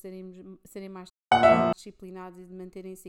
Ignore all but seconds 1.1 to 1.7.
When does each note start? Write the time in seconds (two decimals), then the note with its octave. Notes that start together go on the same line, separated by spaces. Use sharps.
1.31 A#2 F#5
1.43 E5
1.49 F3 A#3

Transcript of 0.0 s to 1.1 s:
serem, serem mais